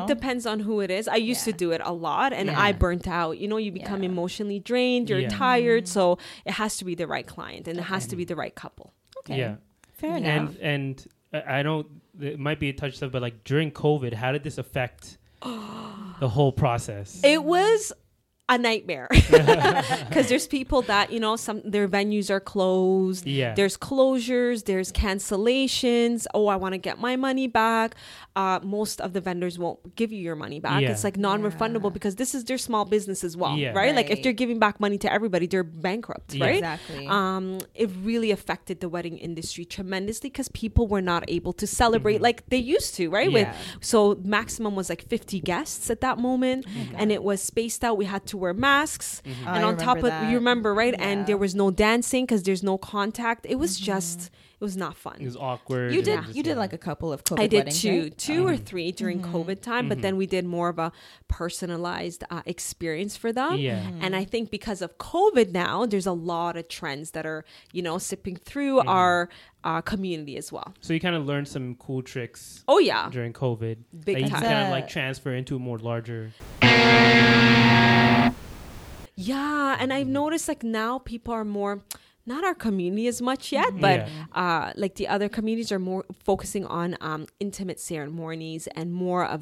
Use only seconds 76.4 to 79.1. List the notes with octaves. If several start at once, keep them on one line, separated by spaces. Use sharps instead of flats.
B2 A#3